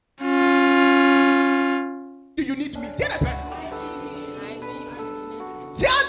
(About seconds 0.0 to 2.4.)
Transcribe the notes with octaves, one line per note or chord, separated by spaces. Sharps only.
C#4 F4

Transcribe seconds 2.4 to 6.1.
you, you need me. Tell the person. Tell